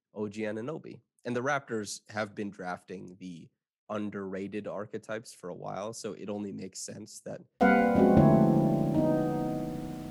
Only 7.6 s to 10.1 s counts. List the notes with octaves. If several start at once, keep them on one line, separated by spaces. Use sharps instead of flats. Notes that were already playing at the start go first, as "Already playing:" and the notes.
G3 A#3 C4 B4 F5 F#5
F3 G#3 C4 C#4 F#4
D3 F3 A3 D4 E4 C#5
B3 D#4